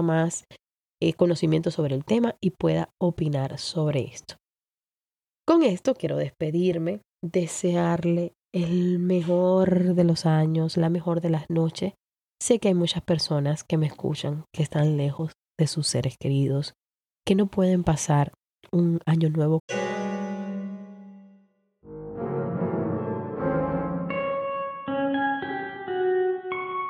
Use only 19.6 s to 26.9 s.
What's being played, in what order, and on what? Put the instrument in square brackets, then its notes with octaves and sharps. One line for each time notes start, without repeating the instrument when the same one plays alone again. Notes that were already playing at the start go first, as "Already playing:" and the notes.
[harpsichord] G3 G#3 F#4 B4 C#5
[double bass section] G#1
A2 C#3 F3 F#3 A#3
G#2 C3 E3 F#3 A3 A#3
D3
G#1 D#2 E3 F3 C4 C#4
[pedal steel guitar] C#5
C#4
G#5
G4
F#4
C#6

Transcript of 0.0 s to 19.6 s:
más eh, conocimiento sobre el tema y pueda opinar sobre esto. Con esto quiero despedirme desearle el mejor de los años, la mejor de las noches. Sé que hay muchas personas que me escuchan, que están lejos de sus seres queridos, que no pueden pasar un año nuevo